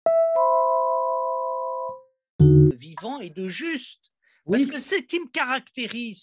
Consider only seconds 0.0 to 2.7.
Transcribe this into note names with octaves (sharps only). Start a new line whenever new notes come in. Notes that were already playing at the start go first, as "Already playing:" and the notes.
E5
C5 B5 C6
E2 D3 D#4 F#4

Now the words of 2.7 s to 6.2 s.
vivant et de juste. Parce que ce qui me caractérise,